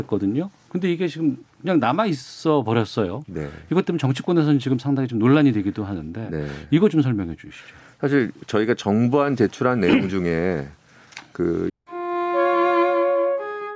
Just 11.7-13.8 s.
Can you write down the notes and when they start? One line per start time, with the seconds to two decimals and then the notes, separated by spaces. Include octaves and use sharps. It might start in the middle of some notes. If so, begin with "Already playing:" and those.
11.92 F4
12.33 C#5
13.39 G#4